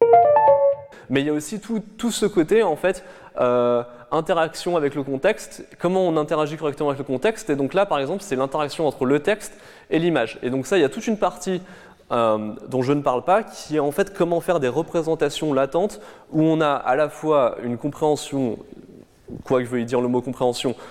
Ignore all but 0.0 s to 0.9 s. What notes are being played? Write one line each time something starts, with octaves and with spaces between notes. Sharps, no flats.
A#4
F5
D5
A5
C#5